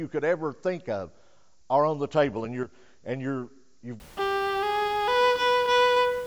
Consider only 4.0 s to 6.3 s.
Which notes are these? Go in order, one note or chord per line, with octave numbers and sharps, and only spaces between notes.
G4
G#4
B4
B4
B4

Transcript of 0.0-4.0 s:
you could ever think of are on the table and you're and you're you've